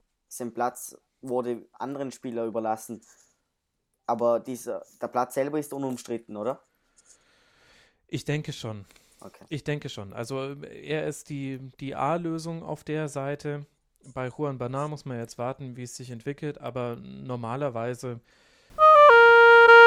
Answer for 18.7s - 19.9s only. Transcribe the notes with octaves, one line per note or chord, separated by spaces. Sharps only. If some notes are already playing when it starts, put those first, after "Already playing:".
D#5
D5
A#4
A#4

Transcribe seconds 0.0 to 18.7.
sein Platz wurde anderen Spielern überlassen. Aber dieser, der Platz selber ist unumstritten, oder? Ich denke schon. Okay. Ich denke schon. Also er ist die, die A-Lösung auf der Seite. Bei Juan Bernard muss man jetzt warten, wie es sich entwickelt, aber normalerweise